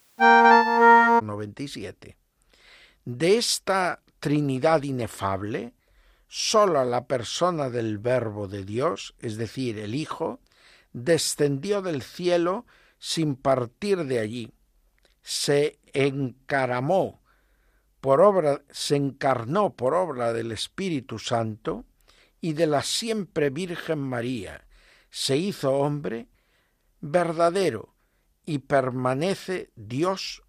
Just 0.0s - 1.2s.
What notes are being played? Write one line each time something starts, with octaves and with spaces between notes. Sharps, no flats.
A#3 G5
G5
A5
A#3
A#4